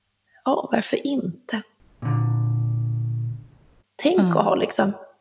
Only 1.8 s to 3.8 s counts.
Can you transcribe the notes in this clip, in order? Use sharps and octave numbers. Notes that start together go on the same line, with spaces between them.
A#2 D3